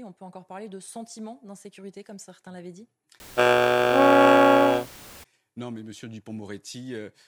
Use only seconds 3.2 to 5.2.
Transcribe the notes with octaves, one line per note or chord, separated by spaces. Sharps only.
B2
C#4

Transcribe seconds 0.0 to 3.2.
On peut encore parler de sentiment d'insécurité, comme certains l'avaient dit?